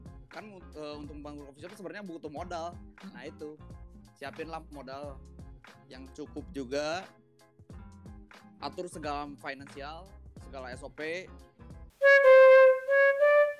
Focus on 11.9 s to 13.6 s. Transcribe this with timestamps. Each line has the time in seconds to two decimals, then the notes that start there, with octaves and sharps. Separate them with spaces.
12.02 C#5
12.23 C5
12.88 C#5
13.20 D5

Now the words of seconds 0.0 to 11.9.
kan eh, untuk membangun coffee shop sebenarnya butuh modal. Nah itu siapinlah modal yang cukup juga. Atur segala finansial, segala SOP